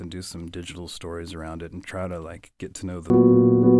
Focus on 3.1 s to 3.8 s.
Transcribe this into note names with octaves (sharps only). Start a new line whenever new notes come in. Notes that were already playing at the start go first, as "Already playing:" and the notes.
Already playing: A#2 F#3 B3 F#4
A#2
F#3 B3 F#4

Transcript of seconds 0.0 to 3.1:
and do some digital stories around it and try to like get to know the